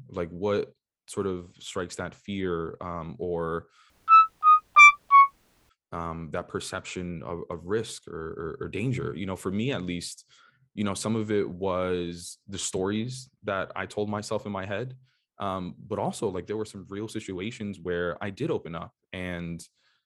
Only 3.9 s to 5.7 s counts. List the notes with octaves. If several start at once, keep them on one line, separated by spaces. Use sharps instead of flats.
E6
D#6
D6
C#6